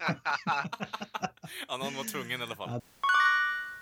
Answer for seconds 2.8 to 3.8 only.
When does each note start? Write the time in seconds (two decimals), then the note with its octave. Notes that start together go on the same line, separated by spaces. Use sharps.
3.04 C#6
3.09 F#6
3.14 D6
3.20 A#6
3.25 F#6